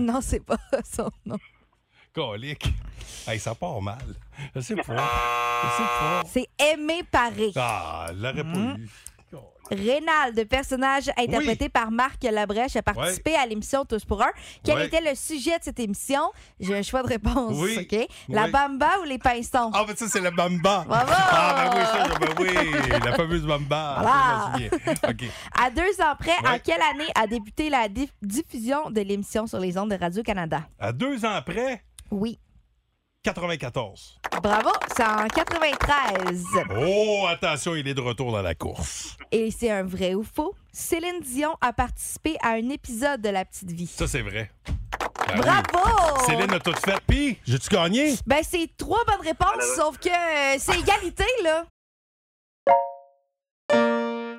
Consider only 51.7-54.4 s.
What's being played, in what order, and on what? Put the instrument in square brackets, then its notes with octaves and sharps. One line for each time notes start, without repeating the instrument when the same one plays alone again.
[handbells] C#5 F5 A#5
[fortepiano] A#3 D5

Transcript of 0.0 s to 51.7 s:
Non, c'est pas son nom. Colique. Hey, ça part mal. Je sais pas. Je sais pas. C'est Aimé Paré. Ah, je l'aurais pas eu. Rénal, de personnage interprété par Marc Labrèche, a participé à l'émission Tous pour un. Quel Ouais. était le sujet de cette émission? J'ai un choix de réponse. Oui. La Oui. bamba ou les pinsons? Ah, ben ça, c'est la bamba. Bravo! Ah, ben oui, ça, ben oui. La fameuse bamba. Voilà. Je. À deux ans près, en quelle année a débuté la diff- diffusion de l'émission sur les ondes de Radio-Canada? À deux ans après, Oui. 94. Bravo, c'est en 93. Oh, attention, il est de retour dans la course. Et c'est un vrai ou faux? Céline Dion a participé à un épisode de La Petite Vie. Ça, c'est vrai. Ben oui. Bravo! Céline a tout fait. Puis, j'ai-tu gagné? Ben, c'est trois bonnes réponses, sauf que euh, c'est égalité, là.